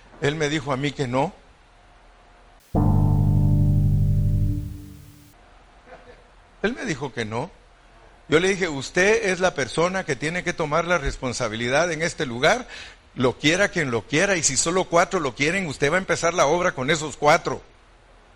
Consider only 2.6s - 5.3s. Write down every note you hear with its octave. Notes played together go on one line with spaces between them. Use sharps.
D1 D2 G2 D3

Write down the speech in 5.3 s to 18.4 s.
Él me dijo que no. Yo le dije, usted es la persona que tiene que tomar la responsabilidad en este lugar, lo quiera quien lo quiera, y si solo cuatro lo quieren, usted va a empezar la obra con esos cuatro.